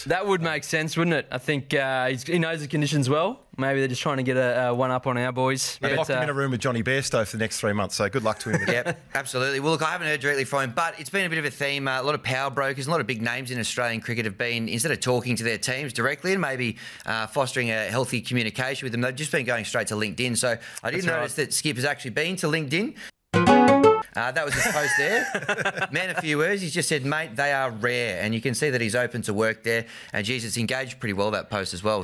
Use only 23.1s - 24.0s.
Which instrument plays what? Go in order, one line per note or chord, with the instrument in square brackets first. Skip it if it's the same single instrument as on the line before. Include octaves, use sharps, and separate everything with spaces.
[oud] F3 B4
B3 C#4 G#4
C#4
A4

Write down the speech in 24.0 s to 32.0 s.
Uh, that was his post there. Man, a few words. He just said, mate, they are rare. And you can see that he's open to work there. And, Jesus engaged pretty well, that post as well.